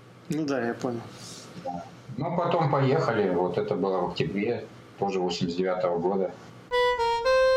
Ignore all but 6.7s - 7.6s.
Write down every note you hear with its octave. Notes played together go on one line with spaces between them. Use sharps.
B4
A#4
C5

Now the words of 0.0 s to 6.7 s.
Ну да, я понял. Ну, потом поехали, вот это было в октябре, тоже 89 -го года.